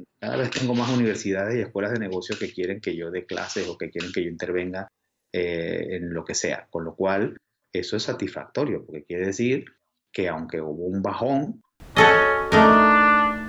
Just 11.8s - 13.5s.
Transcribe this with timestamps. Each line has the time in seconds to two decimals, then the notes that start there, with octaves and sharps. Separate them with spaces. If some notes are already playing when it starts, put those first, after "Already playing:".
11.96 C#4 F#4 A4 D#5
12.52 A3 D4 D#4 A#4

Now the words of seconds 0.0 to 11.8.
cada vez tengo más universidades y escuelas de negocio que quieren que yo dé clases o que quieren que yo intervenga eh, en lo que sea. Con lo cual, eso es satisfactorio, porque quiere decir que aunque hubo un bajón,